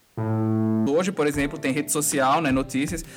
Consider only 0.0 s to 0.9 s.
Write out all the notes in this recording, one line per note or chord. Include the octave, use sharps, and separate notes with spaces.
A2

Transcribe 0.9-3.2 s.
Hoje, por exemplo, tem rede social, né, notícias.